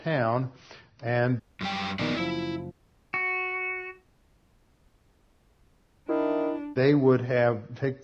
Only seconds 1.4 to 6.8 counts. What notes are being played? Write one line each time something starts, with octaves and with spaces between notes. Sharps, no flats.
F#2 G3 G5
A#1 D#3 F#3 B3 D5
F#1 F3 E4
F#4
D#3 D4 E4